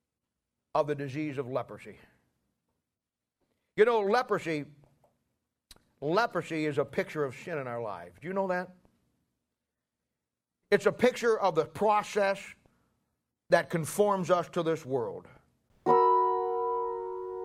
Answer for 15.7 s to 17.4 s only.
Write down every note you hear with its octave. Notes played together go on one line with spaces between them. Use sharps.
F#4 A#4 B5 E6